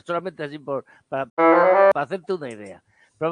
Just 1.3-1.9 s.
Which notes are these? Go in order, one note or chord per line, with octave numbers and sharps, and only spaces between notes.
E3
F3
F#3
G3